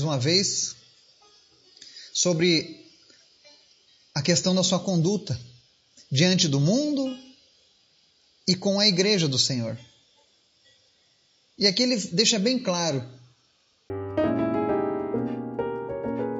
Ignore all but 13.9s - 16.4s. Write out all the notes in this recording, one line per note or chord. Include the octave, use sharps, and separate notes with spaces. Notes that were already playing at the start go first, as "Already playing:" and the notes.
Already playing: G2 G3 C#4 G4
D#4
A#2 G#3 C#4 E4
E4
E4 G#4
D#4 G4
B2 A#3 C#4
G4 A#4
A#4 C#5
A#2 A#3 C#4 A#4 C#5
G#4 B4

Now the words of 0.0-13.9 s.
uma vez sobre a questão da sua conduta diante do mundo e com a igreja do Senhor. E aqui ele deixa bem claro